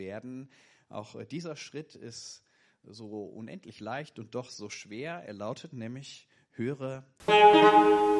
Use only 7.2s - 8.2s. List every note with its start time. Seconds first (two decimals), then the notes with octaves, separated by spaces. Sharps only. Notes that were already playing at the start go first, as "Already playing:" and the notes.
7.28 G#3
7.53 D#4
7.62 G#3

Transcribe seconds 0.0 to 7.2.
werden. Auch äh, dieser Schritt ist so unendlich leicht und doch so schwer. Er lautet nämlich, höre